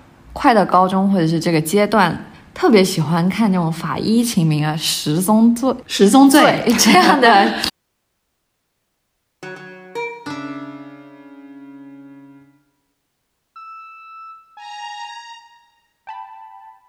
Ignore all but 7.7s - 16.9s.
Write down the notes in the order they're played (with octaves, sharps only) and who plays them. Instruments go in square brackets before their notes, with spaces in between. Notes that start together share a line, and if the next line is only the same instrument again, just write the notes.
[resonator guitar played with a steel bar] F#3
F#3
A#4
[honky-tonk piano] C#3 [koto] D4 E5
[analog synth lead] E6
[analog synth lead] G#5 [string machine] A#5
[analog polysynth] G5 A5 B5